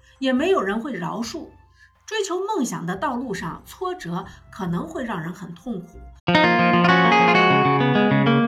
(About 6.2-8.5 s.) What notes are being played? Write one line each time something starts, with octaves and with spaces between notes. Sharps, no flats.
F3
D#4
A#3 F4
F3
F3
F4
C#4 F#4
A#3
G#4
F3
F4
G#3 F#4
C#3
C#3
B3
G#3
C#3
A#3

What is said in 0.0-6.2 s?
也没有人会饶恕。追求梦想的道路上，挫折可能会让人很痛苦，